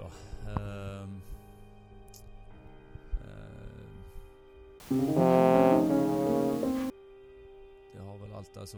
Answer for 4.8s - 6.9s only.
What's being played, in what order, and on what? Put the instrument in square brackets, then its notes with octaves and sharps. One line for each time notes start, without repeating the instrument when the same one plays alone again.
[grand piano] C3
C#3
D#3
[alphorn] C3 [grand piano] F3
[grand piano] A3
C#4
D#4
[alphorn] C#3 [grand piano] C#4
[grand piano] A#3
C4